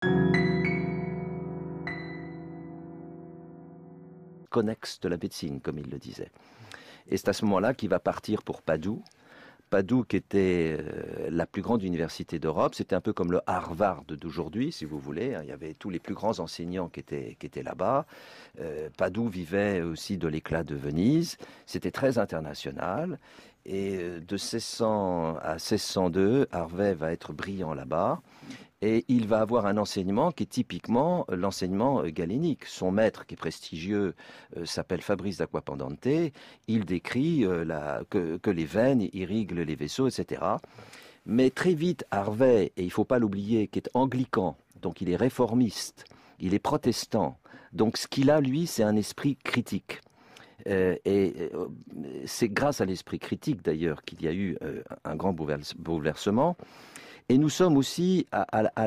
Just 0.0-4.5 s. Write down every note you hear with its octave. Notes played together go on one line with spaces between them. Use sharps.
E2 C#3 F#3 G#6
B6
C#7
B6